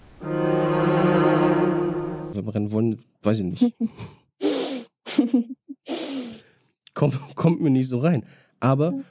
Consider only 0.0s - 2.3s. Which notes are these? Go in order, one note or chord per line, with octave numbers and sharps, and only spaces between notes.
D#3 F3 F#3